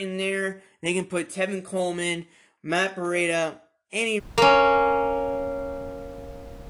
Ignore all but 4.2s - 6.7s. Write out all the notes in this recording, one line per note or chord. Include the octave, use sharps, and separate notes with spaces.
A#3 C#4